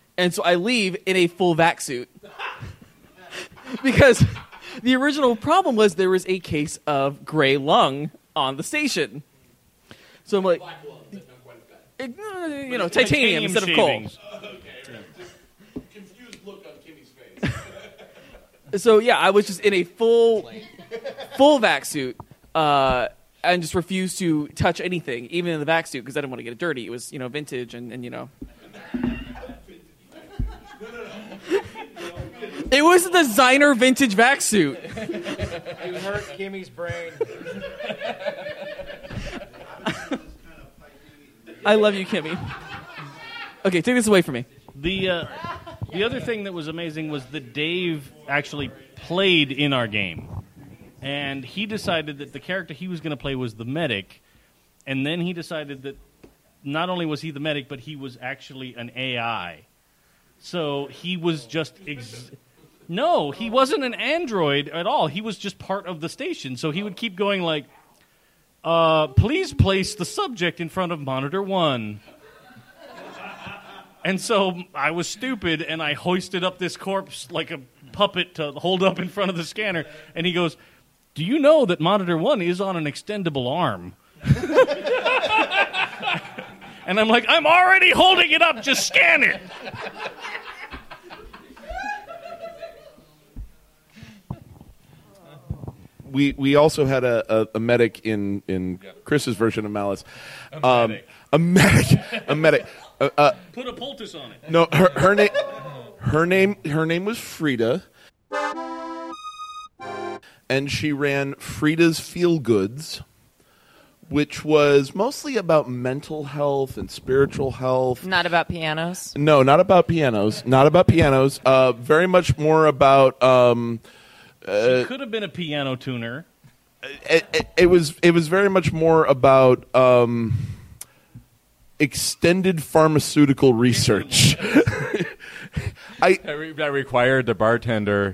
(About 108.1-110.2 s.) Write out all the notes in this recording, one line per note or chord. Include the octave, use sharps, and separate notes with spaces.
D4 G#4 C5 D5
C4 E4
D#6
G#2 C3 F4 G5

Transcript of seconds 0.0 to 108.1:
and so I leave in a full vac suit because the original problem was there was a case of gray lung on the station. So I'm like, uh, you know, titanium instead of coal. So yeah, I was just in a full full vac suit, uh, and just refused to touch anything, even in the vac suit, because I didn't want to get it dirty. It was you know vintage, and, and you know. It was a designer vintage vac suit. You hurt Kimmy's brain. I love you, Kimmy. Okay, take this away from me. The uh, the other thing that was amazing was that Dave actually played in our game, and he decided that the character he was going to play was the medic, and then he decided that not only was he the medic, but he was actually an AI. So he was just ex- no, he wasn't an android at all. He was just part of the station. So he would keep going like, uh, please place the subject in front of monitor one. And so I was stupid and I hoisted up this corpse like a puppet to hold up in front of the scanner. And he goes, Do you know that monitor one is on an extendable arm? and I'm like, I'm already holding it up, just scan it. we we also had a, a, a medic in in Chris's version of Malice. A Um, medic. a medic. A medic. Uh, uh, Put a poultice on it. no, her, her name her name her name was Frida,